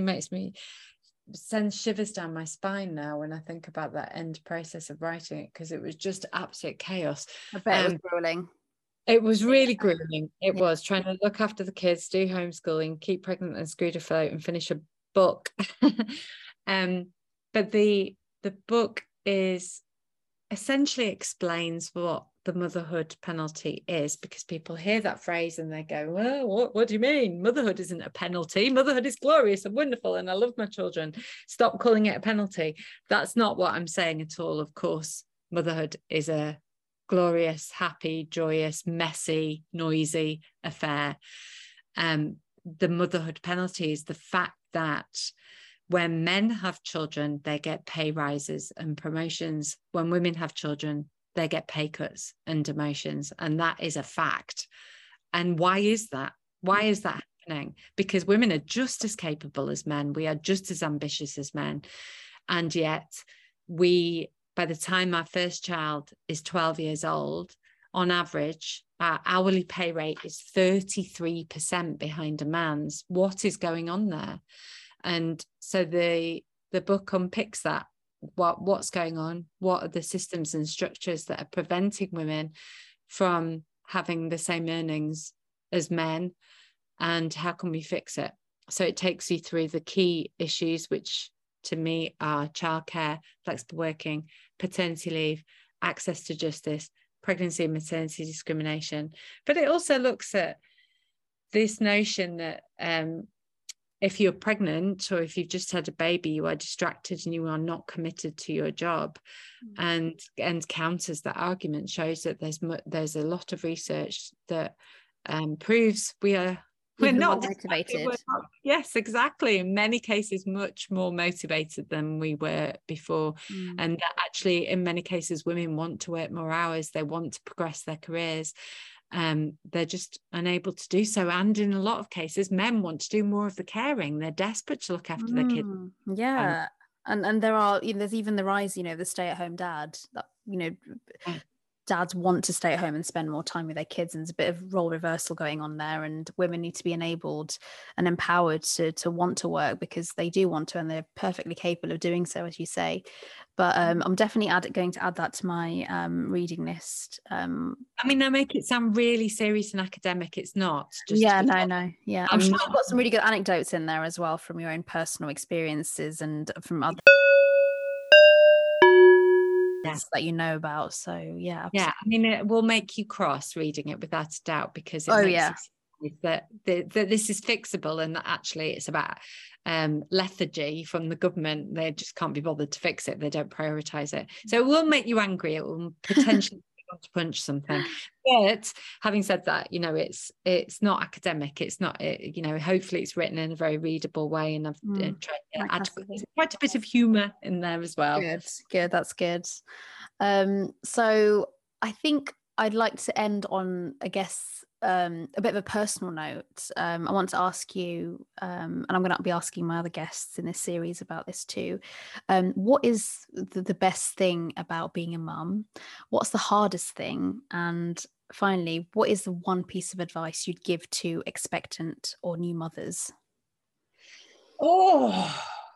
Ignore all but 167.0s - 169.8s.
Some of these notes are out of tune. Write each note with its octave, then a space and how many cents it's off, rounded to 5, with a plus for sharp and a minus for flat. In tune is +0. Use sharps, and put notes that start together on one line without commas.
C#5 +10
D5 +45
F#4 -20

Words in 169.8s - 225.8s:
yeah. that you know about. So yeah, absolutely. yeah. I mean, it will make you cross reading it without a doubt because it oh yeah. That, that, that this is fixable and that actually it's about um, lethargy from the government. They just can't be bothered to fix it. They don't prioritize it. So it will make you angry. It will potentially want to punch something. But having said that, you know, it's it's not academic. It's not, it, you know, hopefully it's written in a very readable way. And I've mm, uh, tried to add quite a bit of humor in there as well. Good, good. That's good. Um, so I think I'd like to end on, I guess, um, a bit of a personal note. Um, I want to ask you, um, and I'm going to be asking my other guests in this series about this too. Um, what is the, the best thing about being a mum? What's the hardest thing? And finally, what is the one piece of advice you'd give to expectant or new mothers? Oh,